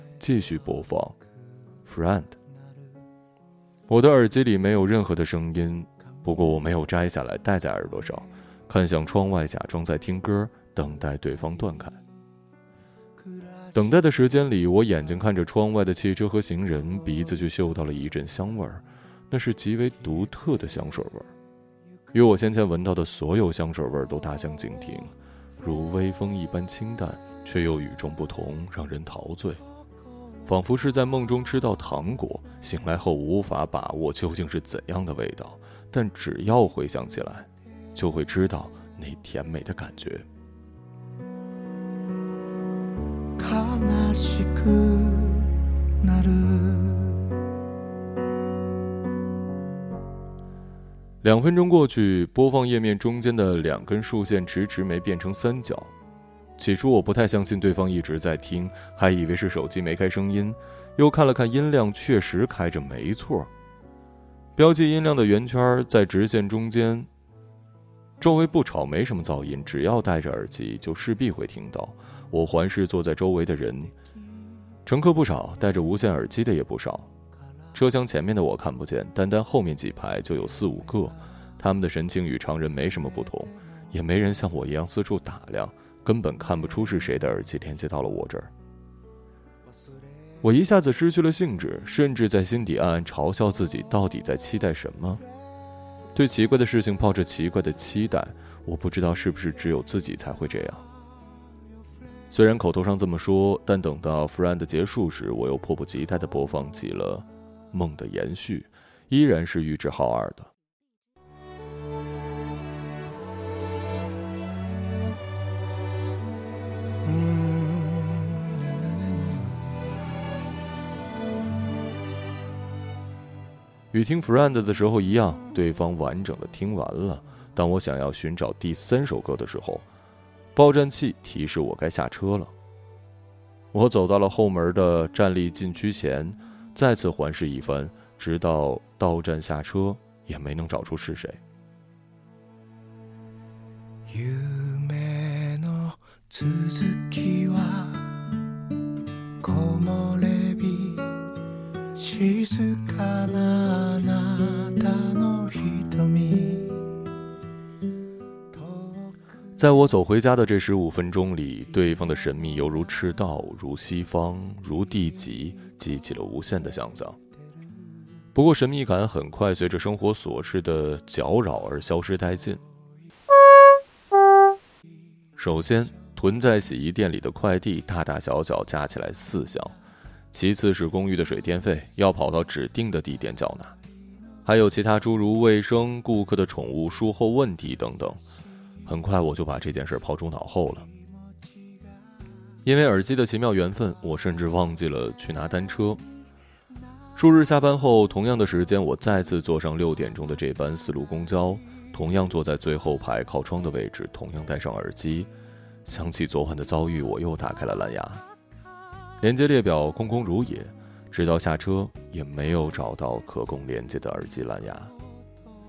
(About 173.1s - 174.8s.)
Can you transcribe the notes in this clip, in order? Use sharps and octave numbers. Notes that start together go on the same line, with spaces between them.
C#5
G4